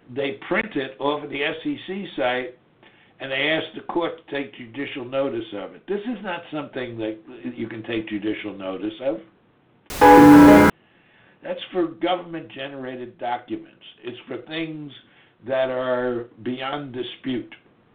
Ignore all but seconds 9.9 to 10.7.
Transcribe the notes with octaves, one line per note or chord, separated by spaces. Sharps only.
D4 G#4 B4
D3
F2
G#3